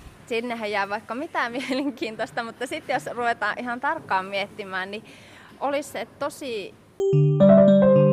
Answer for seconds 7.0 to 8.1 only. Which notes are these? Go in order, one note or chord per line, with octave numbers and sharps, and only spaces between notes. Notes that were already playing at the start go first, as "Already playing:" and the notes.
Already playing: G4
D3
G3 D5
E5
D5
G3
C5
D3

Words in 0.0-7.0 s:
sinnehän jää vaikka mitään mielenkiintoista, mutta sitten jos ruvetaan ihan tarkkaan miettimään, niin olisi se tosi